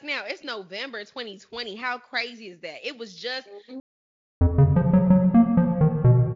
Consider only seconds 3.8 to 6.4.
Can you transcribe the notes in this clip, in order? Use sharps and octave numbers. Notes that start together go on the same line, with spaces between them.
F2
C#3
F3
F#3
F#3
A#3
F3
D#3
B2